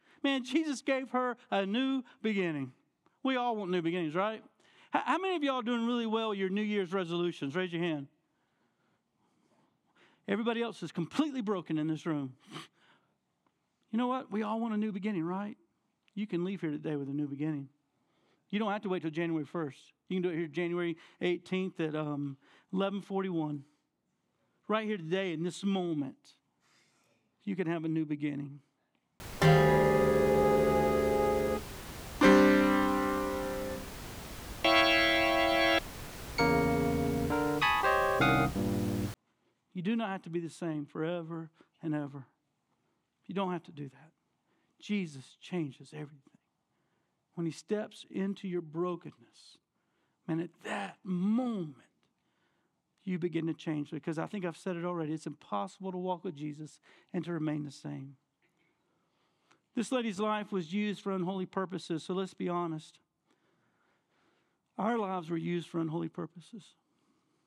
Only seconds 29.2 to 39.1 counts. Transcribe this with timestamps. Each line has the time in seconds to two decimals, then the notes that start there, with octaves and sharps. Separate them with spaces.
29.42 D2 D#3 G3 G#4 C5 C#5 F5
32.21 G3 C4 D4
34.64 E4 C#5 E5 F5 G5 C#6
36.38 E2 C#3 A#3 A#4 C#7
37.30 D3 A#4
37.62 G#5 A5 B5 C#6 D#6
37.83 G4 C5 C#5 D#5
38.20 C2 D#3 C#4 F5 F#5 D#6
38.55 G2 A#2